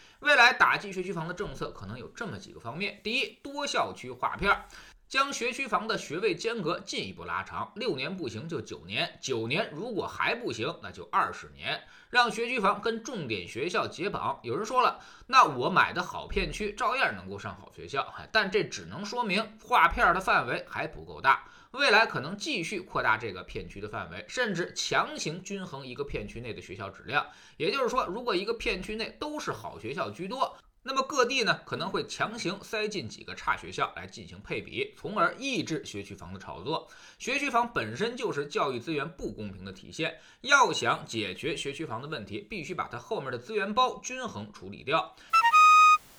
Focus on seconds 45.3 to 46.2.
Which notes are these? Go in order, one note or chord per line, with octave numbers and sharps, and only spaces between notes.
E6
A#5
D#6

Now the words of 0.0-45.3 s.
未来打击学区房的政策可能有这么几个方面：第一，多校区划片儿，将学区房的学位间隔进一步拉长，六年不行就九年，九年如果还不行，那就二十年，让学区房跟重点学校解绑。有人说了，那我买的好片区照样能够上好学校，但这只能说明划片的范围还不够大。未来可能继续扩大这个片区的范围，甚至强行均衡一个片区内的学校质量。也就是说，如果一个片区内都是好学校居多。那么各地呢可能会强行塞进几个差学校来进行配比，从而抑制学区房的炒作。学区房本身就是教育资源不公平的体现，要想解决学区房的问题，必须把它后面的资源包均衡处理掉。